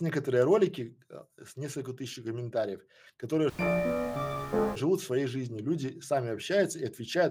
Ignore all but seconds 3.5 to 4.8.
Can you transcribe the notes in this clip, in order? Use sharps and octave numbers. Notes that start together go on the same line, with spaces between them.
A#1 F3 D5 D7
B3
C#3 D6
F2 G#3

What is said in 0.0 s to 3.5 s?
некоторые ролики э, с несколько тысяч комментариев, которые